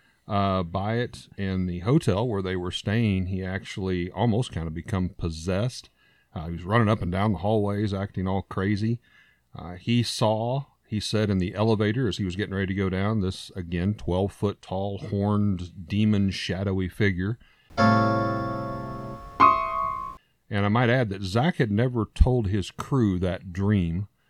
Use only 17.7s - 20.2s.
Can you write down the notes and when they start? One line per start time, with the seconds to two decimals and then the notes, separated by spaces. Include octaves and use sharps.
17.78 A2 C3 G3 A4 C#5 F5
19.40 E5 C6 C#6 D#6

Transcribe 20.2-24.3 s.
And I might add that Zak had never told his crew that dream.